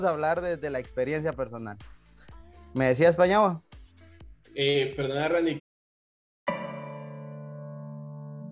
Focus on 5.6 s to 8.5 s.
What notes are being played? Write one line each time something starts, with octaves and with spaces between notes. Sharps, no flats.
D3 F3 A3 C#5 D5 B5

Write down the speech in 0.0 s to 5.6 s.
a hablar desde la experiencia personal. ¿Me decías, Pañaba? Eh, perdona, Randy,